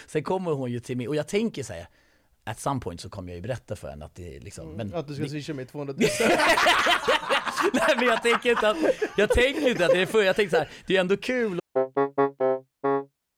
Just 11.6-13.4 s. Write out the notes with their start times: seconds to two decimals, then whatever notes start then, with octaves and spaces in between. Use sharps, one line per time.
11.76 C3
11.97 C#3
12.18 C#3
12.40 C3
12.84 C#3